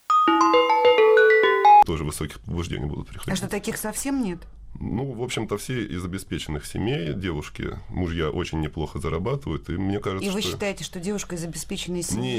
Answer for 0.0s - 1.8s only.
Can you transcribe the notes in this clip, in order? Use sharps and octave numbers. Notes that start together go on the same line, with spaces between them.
D#6
E4
C6
B4
A5
B4
A4
F#6
B6
G4
G#5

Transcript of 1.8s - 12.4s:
тоже высоких побуждений будут приходить. А что таких совсем нет? Ну, в общем-то, все из обеспеченных семей девушки, мужья очень неплохо зарабатывают, и мне кажется, И вы что... считаете, что девушка из обеспеченной семьи...